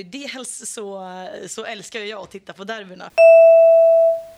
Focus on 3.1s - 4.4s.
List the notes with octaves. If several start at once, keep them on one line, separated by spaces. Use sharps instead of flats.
E5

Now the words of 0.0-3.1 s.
dels så, så älskar jag att titta på derbyna